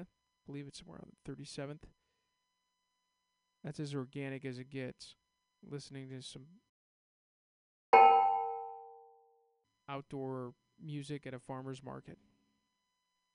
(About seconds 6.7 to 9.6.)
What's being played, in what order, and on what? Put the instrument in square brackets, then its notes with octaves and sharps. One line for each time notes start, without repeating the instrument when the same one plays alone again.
[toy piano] A#4 G5 A5 B5